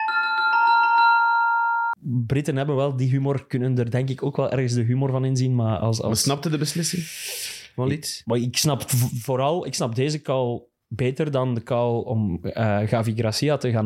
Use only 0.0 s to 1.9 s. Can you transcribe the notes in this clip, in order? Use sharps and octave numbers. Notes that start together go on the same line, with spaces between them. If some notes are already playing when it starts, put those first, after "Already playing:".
Already playing: A5 A6
F6
F6
F6
A#5
F6
A#5
F6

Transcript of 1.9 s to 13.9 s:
Britten hebben wel die humor, kunnen er denk ik ook wel ergens de humor van inzien, maar als... Maar als snapte de beslissing van Leeds? maar ik snap vooral, ik snap deze call beter dan de call om eh Gavi Gracia te gaan